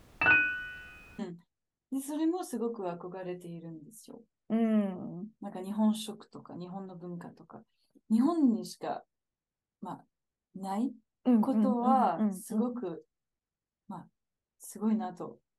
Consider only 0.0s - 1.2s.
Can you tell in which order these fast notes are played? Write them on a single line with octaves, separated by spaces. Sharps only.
E7 F#6 D#7